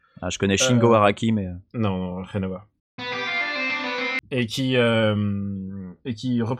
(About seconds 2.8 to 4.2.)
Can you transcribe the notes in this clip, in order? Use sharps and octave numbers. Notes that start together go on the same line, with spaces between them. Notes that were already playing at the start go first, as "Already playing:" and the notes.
B3
G4
F4
D4
C4
D4
B3
C4